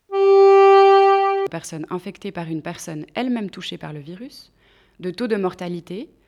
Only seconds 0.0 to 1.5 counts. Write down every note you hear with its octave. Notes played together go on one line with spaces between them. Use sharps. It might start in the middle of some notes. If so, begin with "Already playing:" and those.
G4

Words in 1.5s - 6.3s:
personnes infectées par une personne elle-même touchée par le virus, de taux de mortalité,